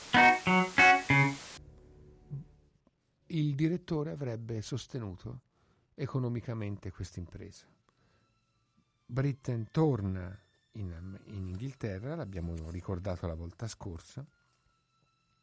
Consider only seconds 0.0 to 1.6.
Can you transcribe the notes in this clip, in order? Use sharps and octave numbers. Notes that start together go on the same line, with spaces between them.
B3 D#4 F#4
F#3
C#4 F#4
C#3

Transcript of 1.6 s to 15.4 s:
Il direttore avrebbe sostenuto economicamente questa impresa. Britten torna in, in Inghilterra, l'abbiamo ricordato la volta scorsa,